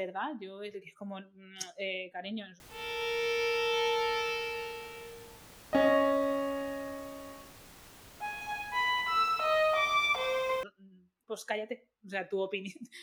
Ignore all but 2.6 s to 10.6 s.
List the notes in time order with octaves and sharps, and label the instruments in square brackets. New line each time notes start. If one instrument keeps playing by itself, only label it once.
[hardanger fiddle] A4 A#4
[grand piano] C#4 D#5
[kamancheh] G#5
B5
E6
D#5
D6
C5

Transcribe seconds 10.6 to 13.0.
mm, pues cállate, o sea, tu opinión,